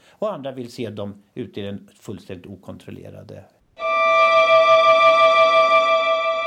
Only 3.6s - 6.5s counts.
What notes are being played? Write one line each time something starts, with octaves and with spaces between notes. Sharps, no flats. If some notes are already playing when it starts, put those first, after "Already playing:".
E5 D6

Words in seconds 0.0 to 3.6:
Och andra vill se dem ute i den fullständigt okontrollerade